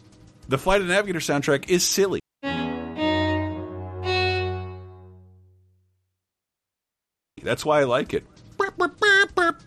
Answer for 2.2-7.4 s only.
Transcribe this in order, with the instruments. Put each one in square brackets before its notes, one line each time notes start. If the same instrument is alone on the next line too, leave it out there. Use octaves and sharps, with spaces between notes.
[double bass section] E2 [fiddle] C#4
[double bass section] F#2 [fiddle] D#4
[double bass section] F#2
[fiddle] F#4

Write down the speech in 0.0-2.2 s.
The Flight of the Navigator soundtrack is silly.